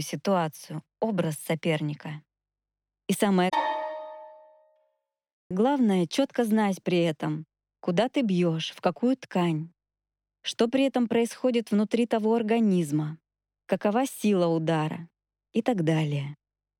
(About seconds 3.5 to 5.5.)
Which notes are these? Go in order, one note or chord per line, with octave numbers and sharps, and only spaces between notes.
C#5 D#5 A5 A#5